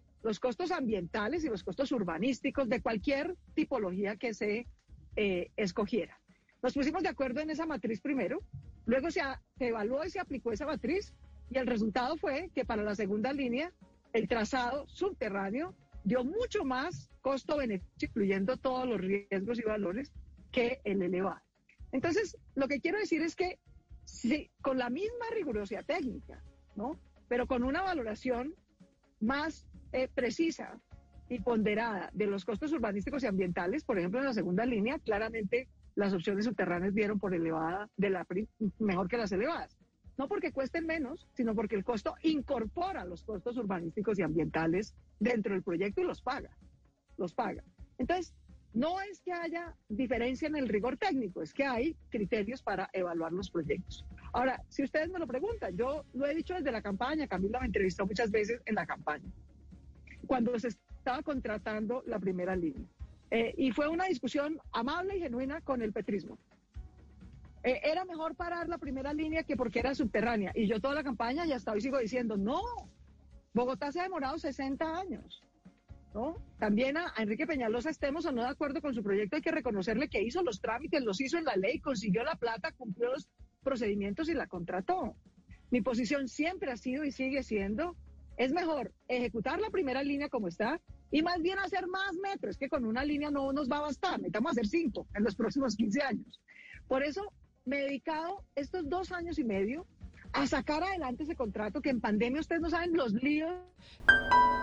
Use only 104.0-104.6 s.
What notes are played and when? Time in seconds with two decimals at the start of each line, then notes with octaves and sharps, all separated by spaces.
104.09 G6
104.31 B5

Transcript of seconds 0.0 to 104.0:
los costos ambientales y los costos urbanísticos de cualquier tipología que se eh, escogiera. Nos pusimos de acuerdo en esa matriz primero, luego se, se evaluó y se aplicó esa matriz y el resultado fue que para la segunda línea el trazado subterráneo dio mucho más costo-beneficio, incluyendo todos los riesgos y valores, que el elevado. Entonces, lo que quiero decir es que sí, con la misma rigurosidad técnica, ¿no? Pero con una valoración más eh, precisa y ponderada de los costos urbanísticos y ambientales, por ejemplo, en la segunda línea, claramente las opciones subterráneas dieron por elevada, de la, mejor que las elevadas. No porque cuesten menos, sino porque el costo incorpora los costos urbanísticos y ambientales dentro del proyecto y los paga. Los paga. Entonces, No es que haya diferencia en el rigor técnico, es que hay criterios para evaluar los proyectos. Ahora, si ustedes me lo preguntan, yo lo he dicho desde la campaña, Camila me entrevistó muchas veces en la campaña, cuando se estaba contratando la primera línea. Eh, y fue una discusión amable y genuina con el petrismo. Eh, era mejor parar la primera línea que porque era subterránea. Y yo toda la campaña y hasta hoy sigo diciendo, no, Bogotá se ha demorado 60 años. ¿No? También a, Enrique Peñalosa estemos o no de acuerdo con su proyecto, hay que reconocerle que hizo los trámites, los hizo en la ley, consiguió la plata, cumplió los procedimientos y la contrató. Mi posición siempre ha sido y sigue siendo, es mejor ejecutar la primera línea como está y más bien hacer más metros, que con una línea no nos va a bastar, necesitamos hacer cinco en los próximos 15 años. Por eso me he dedicado estos dos años y medio a sacar adelante ese contrato que en pandemia ustedes no saben los líos